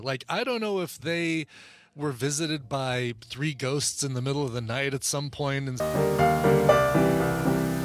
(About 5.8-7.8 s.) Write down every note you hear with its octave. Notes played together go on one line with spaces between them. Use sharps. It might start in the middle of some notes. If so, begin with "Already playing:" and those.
Already playing: D#2 D#5
D3 G3 A#3
D#2 F5
D3 G3 A#3
C2 D5
C3 E3 G3
C2
C3 E3 G3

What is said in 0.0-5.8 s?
Like I don't know if they were visited by three ghosts in the middle of the night at some point and